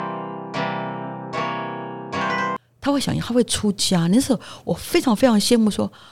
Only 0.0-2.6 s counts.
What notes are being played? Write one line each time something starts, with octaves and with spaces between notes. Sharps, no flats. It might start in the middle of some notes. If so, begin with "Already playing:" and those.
Already playing: C3 E3 G3 A#3 C5
C3 E3 G3 A#3
C3 E3 G3 A#3 C#5
C3 E3 G3 A#3 C#5
C5
B4
C5